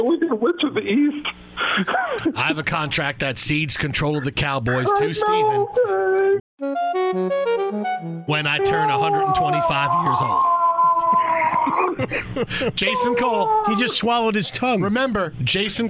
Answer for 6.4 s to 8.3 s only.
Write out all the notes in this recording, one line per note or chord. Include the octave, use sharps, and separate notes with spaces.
C#4
F5
F#4
F#3
C#5
A#4
G4
G#3
F#5
E3